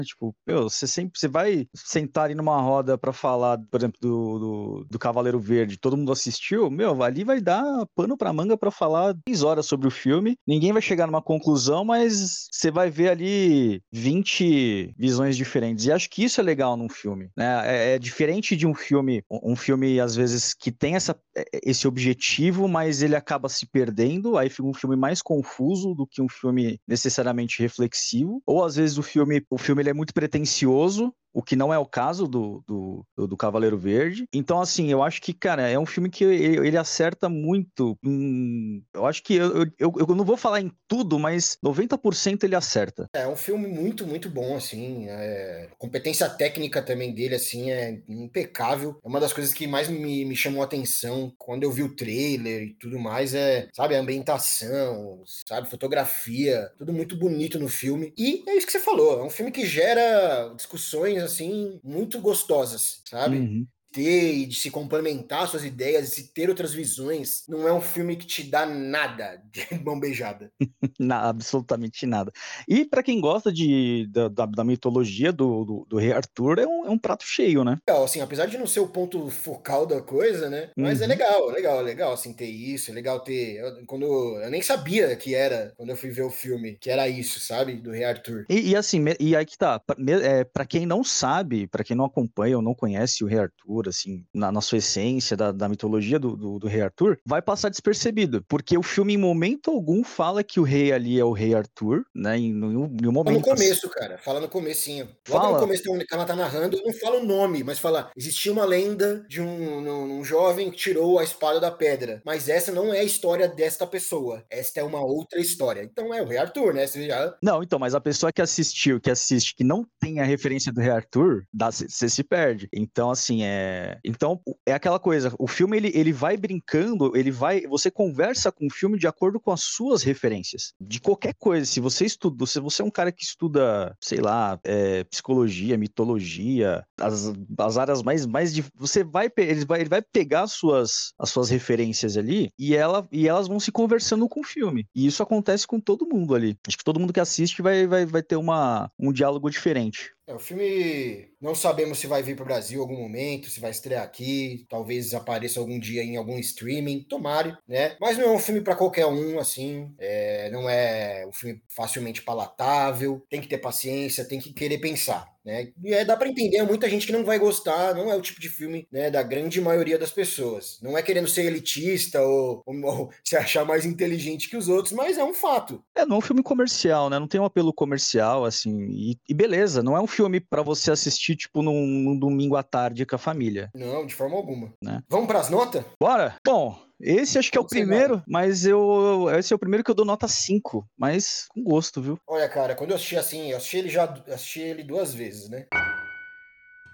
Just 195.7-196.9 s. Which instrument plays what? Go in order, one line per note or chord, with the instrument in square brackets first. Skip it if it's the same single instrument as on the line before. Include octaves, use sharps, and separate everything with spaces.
[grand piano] F#6 C#7